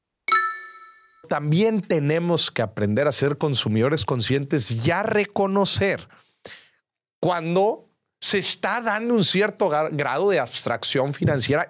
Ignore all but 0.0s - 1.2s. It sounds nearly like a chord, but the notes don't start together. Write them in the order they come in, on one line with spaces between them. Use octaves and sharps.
C#7 E6 A6